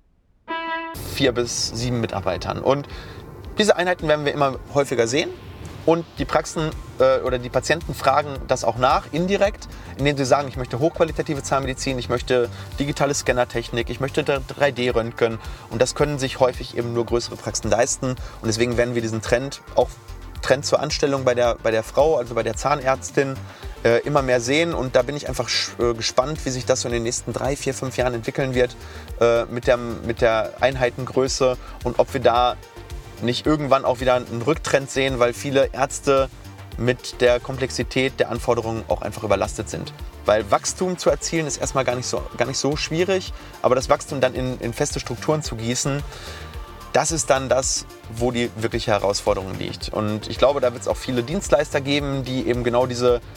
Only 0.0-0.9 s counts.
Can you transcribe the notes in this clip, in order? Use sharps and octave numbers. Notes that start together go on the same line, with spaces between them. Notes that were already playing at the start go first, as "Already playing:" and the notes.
E4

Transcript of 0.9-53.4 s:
vier bis sieben Mitarbeitern. Und diese Einheiten werden wir immer häufiger sehen. Und die Praxen äh, oder die Patienten fragen das auch nach, indirekt, indem sie sagen, ich möchte hochqualitative Zahnmedizin, ich möchte digitale Scannertechnik, ich möchte 3D-Röntgen. Und das können sich häufig eben nur größere Praxen leisten. Und deswegen werden wir diesen Trend, auch Trend zur Anstellung bei der, bei der Frau, also bei der Zahnärztin, äh, immer mehr sehen. Und da bin ich einfach äh, gespannt, wie sich das so in den nächsten drei, vier, fünf Jahren entwickeln wird äh, mit, der, mit der Einheitengröße und ob wir da nicht irgendwann auch wieder einen Rücktrend sehen, weil viele Ärzte mit der Komplexität der Anforderungen auch einfach überlastet sind. Weil Wachstum zu erzielen ist erstmal gar nicht so, gar nicht so schwierig, aber das Wachstum dann in, in feste Strukturen zu gießen, das ist dann das, wo die wirkliche Herausforderung liegt. Und ich glaube, da wird es auch viele Dienstleister geben, die eben genau diese